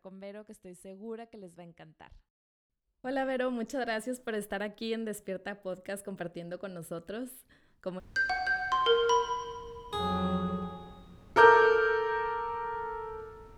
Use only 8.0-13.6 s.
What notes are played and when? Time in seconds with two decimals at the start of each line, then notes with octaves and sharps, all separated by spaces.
8.16 G6
8.29 F#5
8.47 G6
8.72 C6
8.86 A#4
9.09 B5
9.93 F2 F#3 G#4
11.36 A4 A#4 D6 G6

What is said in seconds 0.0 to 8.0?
con Vero, que estoy segura que les va a encantar. Hola Vero, muchas gracias por estar aquí en Despierta Podcast compartiendo con nosotros. ¿Cómo